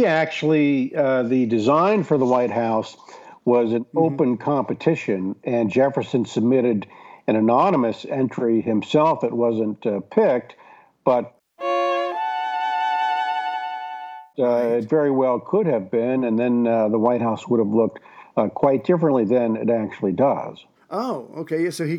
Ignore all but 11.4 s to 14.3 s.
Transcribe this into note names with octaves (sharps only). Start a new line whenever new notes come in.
F4 C#5
F#5 A5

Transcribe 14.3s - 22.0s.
uh, right. it very well could have been. And then uh, the White House would have looked uh, quite differently than it actually does. Oh, okay. So he